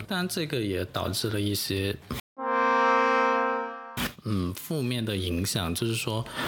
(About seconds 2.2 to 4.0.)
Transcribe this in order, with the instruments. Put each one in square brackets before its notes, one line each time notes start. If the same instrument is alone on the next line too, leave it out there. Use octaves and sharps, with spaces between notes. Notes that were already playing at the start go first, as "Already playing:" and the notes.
[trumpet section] A#3 C4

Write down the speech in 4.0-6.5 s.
嗯，负面的影响就是说，